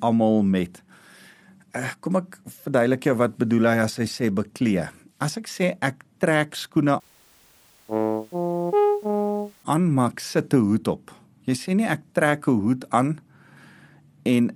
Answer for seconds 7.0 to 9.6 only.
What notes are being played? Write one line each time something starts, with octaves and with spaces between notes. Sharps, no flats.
A2
F3
G#4
G#3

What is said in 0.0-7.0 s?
almal met uh, kom ek verduidelik jou wat bedoel hy as hy sê beklee. As ek sê ek trek skoene